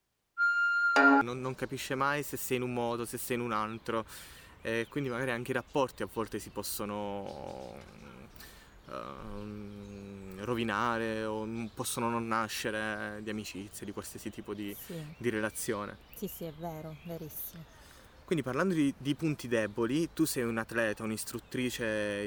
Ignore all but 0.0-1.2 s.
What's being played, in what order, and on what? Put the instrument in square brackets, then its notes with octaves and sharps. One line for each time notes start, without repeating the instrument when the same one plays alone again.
[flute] F6
[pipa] C#3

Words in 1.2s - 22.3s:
non, non, capisce mai se sei in un modo, se sei in un altro e quindi magari anche i rapporti a volte si possono uh, rovinare o possono non nascere di amicizie, di qualsiasi tipo di, sì. di relazione. Sì, sì, è vero, verissimo. Quindi parlando di, di, punti deboli, tu sei un atleta, un'istruttrice